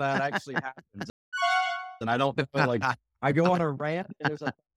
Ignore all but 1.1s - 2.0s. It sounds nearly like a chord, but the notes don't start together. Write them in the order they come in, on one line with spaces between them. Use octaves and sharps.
F#6 C#6 F5 F#5